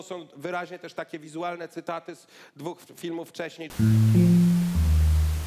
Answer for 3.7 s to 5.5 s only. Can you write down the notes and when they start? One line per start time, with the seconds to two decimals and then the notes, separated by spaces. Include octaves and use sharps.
3.79 A2
4.15 F3
4.75 D#2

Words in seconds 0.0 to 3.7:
są wyraźnie też takie wizualne cytaty z dwóch filmów wcześniej,